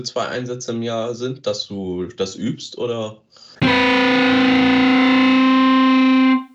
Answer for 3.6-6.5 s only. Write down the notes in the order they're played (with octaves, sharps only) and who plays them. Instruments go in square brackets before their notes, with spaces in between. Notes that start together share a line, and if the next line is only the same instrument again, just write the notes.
[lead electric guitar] C4 B4